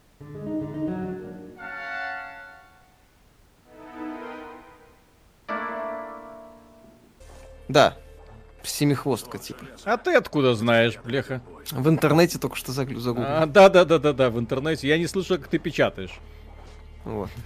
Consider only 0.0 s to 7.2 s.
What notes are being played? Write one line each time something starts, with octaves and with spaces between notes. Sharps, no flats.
D3
G#3
D#4
D3
D#4
F#3
D4
A#3
C#4 F5 F#5 A5
B3 D#4 E4 A4
A#4 B4 G5 C6 D#6
A3 A#3 D4 E4 D5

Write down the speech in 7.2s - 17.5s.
Да, семихвостка, типа. А ты откуда знаешь, бляха? В интернете только что загуглил. А, Да-да-да-да-да, в интернете. Я не слышал, как ты печатаешь. Вот.